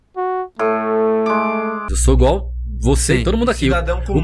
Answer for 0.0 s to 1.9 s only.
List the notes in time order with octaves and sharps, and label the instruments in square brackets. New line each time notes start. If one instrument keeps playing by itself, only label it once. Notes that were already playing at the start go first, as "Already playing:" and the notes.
[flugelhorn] F#4
[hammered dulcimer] A2 [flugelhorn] A3
[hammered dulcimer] G#3 D6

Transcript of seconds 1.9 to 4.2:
Eu sou igual você Sim. e todo mundo aqui. Cidadão comum.